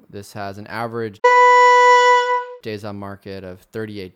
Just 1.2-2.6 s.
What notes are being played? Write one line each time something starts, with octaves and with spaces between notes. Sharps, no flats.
B4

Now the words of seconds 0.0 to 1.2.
this has an average